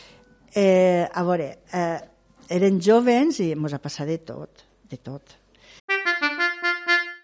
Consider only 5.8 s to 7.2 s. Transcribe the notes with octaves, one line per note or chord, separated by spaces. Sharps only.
G4
F4
D4
F4
F4
F4